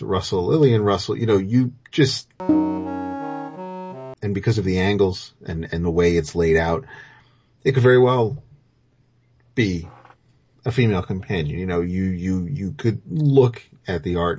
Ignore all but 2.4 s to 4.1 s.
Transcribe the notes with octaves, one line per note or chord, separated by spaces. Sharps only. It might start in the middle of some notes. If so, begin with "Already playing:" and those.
Already playing: F#3
F#2 D#4
C#4
D#3
F#3
C3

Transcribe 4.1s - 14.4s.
and because of the angles and, and the way it's laid out, it could very well be a female companion. You know, you, you, you could look at the art